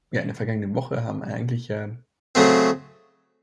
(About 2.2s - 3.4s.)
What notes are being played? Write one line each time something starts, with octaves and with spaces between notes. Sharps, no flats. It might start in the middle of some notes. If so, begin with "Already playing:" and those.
C#3 F#3 A3 C4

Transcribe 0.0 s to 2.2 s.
ja, in der vergangenen Woche haben eigentlich ja